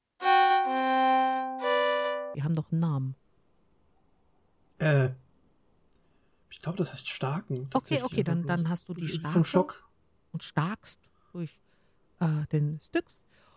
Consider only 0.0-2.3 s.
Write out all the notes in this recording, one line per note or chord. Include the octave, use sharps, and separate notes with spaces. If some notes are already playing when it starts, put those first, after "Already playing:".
F#4 G5
C4 G5
B4 D5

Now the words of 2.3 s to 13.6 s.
Die haben doch einen Namen. Äh, ich glaube, das heißt Starken. Okay, okay, dann, dann hast du die Starke Vom Schock. und starkst durch äh, den Styx.